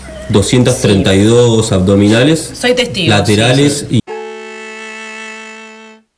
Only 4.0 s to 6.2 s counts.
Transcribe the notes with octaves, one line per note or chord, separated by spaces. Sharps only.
A3 F#4 A4 G#5